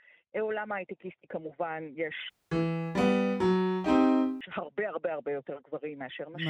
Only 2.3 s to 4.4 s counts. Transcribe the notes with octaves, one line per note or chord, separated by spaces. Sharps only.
E3
G3 B3
F#3
C4 D#4 G4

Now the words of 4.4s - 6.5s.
הרבה הרבה הרבה יותר גברים מאשר נשים.